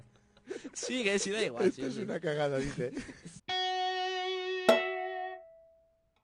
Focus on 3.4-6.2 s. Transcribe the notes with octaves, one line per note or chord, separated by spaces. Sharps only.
F#4
E5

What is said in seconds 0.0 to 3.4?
Sigue, si da igual. si Esto es una cagada, dice.